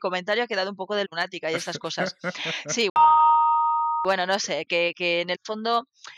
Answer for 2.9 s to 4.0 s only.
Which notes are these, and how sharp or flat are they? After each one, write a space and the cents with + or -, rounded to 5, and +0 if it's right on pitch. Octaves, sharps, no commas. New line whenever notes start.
A#5 +0 D#6 +0